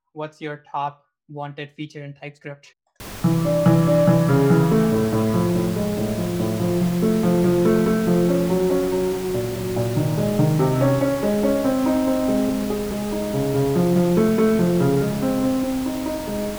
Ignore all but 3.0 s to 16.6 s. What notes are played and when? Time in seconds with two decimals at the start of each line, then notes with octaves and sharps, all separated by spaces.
3.24 E3
3.45 D4
3.66 E3
3.87 D4
4.07 E3
4.29 C#3
4.50 E3
4.71 A3
4.92 A2
5.12 A2
5.34 F3
5.55 A2
5.76 G#3
5.97 A2
6.18 F3
6.39 A2
6.60 F3
6.81 F3
7.02 A3
7.23 F3
7.44 F3
7.65 A3
7.86 A3
8.07 F3
8.29 C#4
8.50 F#3
8.70 C#4
8.92 F#3
9.13 F#3
9.34 A#2
9.55 F#3
9.76 A#2
9.96 D#3
10.18 G#3
10.39 D#3
10.59 C3
10.81 C#4
11.01 C#4
11.23 G#3
11.43 C#4
11.64 C4
11.86 D#4
12.07 C4
12.28 G#3
12.48 G#3
12.70 G#4
12.91 G#3
13.12 D#4
13.33 C#3
13.54 C#3
13.76 F3
13.96 F3
14.17 A3
14.38 A3
14.59 F3
14.80 C#3
15.01 G#3
15.22 C4
15.43 C4
15.64 C4
15.85 D#4
16.06 D#4
16.27 G#3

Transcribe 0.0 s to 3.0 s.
what's your top wanted feature in TypeScript.